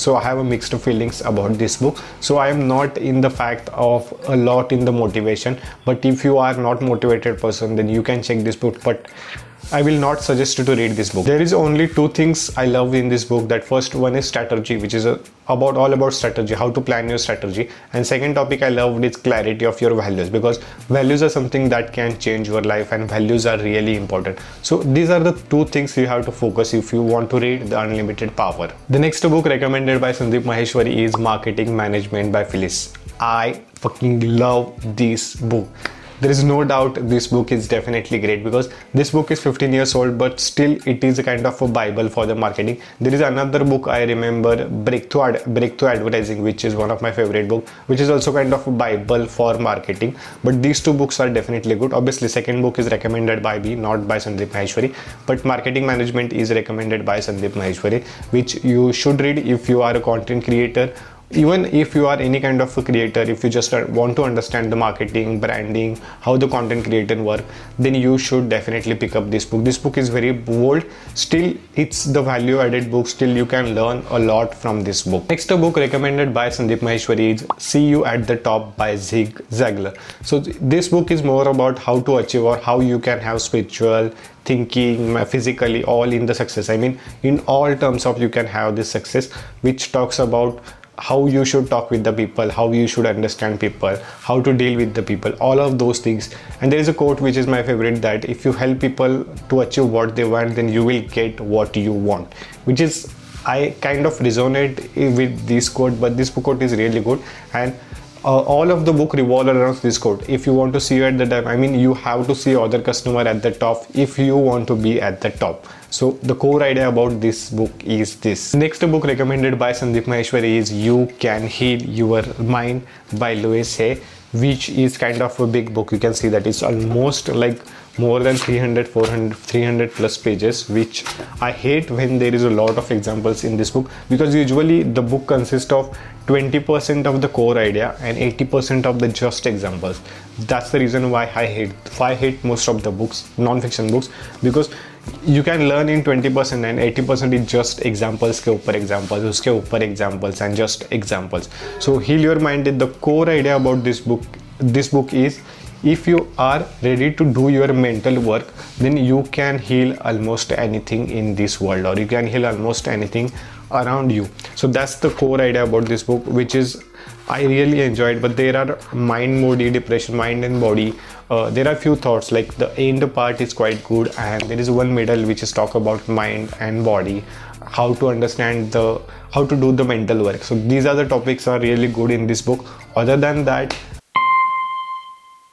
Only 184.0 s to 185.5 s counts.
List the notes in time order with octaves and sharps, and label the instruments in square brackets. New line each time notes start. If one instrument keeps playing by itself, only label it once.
[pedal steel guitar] C6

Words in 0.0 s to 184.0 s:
So I have a mixed feelings about this book. So I am not in the fact of a lot in the motivation. But if you are not motivated person, then you can check this book. But I will not suggest you to read this book. There is only two things I love in this book. That first one is strategy, which is a, about all about strategy, how to plan your strategy. And second topic I loved is clarity of your values because values are something that can change your life and values are really important. So these are the two things you have to focus if you want to read The Unlimited Power. The next book recommended by Sandeep Maheshwari is Marketing Management by Phyllis. I fucking love this book there is no doubt this book is definitely great because this book is 15 years old but still it is a kind of a bible for the marketing. There is another book i remember breakthrough Ad- breakthrough advertising which is one of my favorite book which is also kind of a bible for marketing. But these two books are definitely good. Obviously second book is recommended by me not by sandeep maheshwari but marketing management is recommended by sandeep maheshwari which you should read if you are a content creator even if you are any kind of a creator if you just want to understand the marketing branding how the content creator work then you should definitely pick up this book. This book is very bold. Still it's the value added book. Still you can learn a lot from this book. Next book recommended by sandeep maheshwari is see you at the top by zig ziglar so this book is more about how to achieve or how you can have spiritual thinking physically all in the success. I mean in all terms of you can have this success which talks about how you should talk with the people how you should understand people how to deal with the people all of those things. And there is a quote which is my favorite that if you help people to achieve what they want then you will get what you want which is i kind of resonate with this quote but this quote is really good. And uh, all of the book revolve around this quote. If you want to see you at the top i mean you have to see other customer at the top if you want to be at the top. So the core idea about this book is this. Next book recommended by Sandeep Maheshwari is You Can Heal Your Mind by Louise Hay which is kind of a big book. You can see that it's almost like more than 300 400 300 plus pages which i hate when there is a lot of examples in this book because usually the book consists of 20% of the core idea and 80% of the just examples that's the reason why i hate why i hate most of the books non-fiction books because you can learn in 20% and 80% is just examples के ऊपर examples उसके ऊपर examples and just examples so heal your mind the core idea about this book this book is if you are ready to do your mental work then you can heal almost anything in this world or you can heal almost anything around you. So that's the core idea about this book which is i really enjoyed but there are mind body depression mind and body uh, there are few thoughts like the end part is quite good and there is one middle which is talk about mind and body how to understand the how to do the mental work. So these are the topics are really good in this book. Other than that